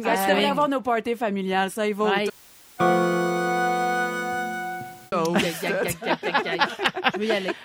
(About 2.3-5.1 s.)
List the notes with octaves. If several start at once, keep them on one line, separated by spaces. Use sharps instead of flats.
F3 A3 B3 F#5 C#6 D6